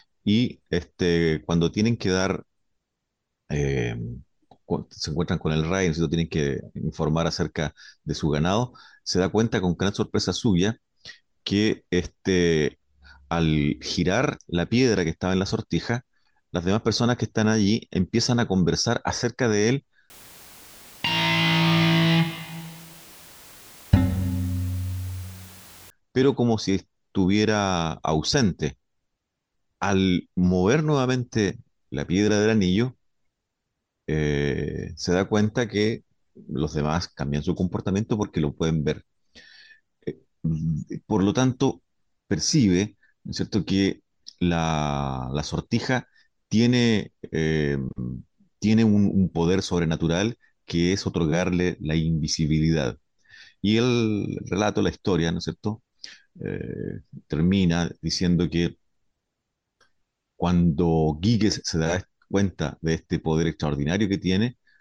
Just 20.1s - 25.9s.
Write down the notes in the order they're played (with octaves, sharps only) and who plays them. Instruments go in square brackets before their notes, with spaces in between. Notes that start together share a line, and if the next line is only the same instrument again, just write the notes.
[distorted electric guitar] E3 A#5
[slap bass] F#2 C4